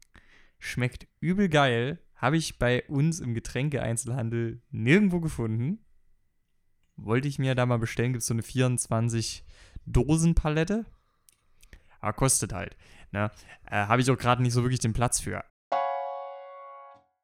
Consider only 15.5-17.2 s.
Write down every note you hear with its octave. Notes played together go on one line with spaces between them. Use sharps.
C#5 F5 F#5 G#5 B5 C#6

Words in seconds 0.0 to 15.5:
Schmeckt übel geil. Habe ich bei uns im Getränkeeinzelhandel nirgendwo gefunden. Wollte ich mir da mal bestellen. Gibt es so eine 24 Dosen Palette. Aber kostet halt. Ne? Äh, Habe ich auch gerade nicht so wirklich den Platz für.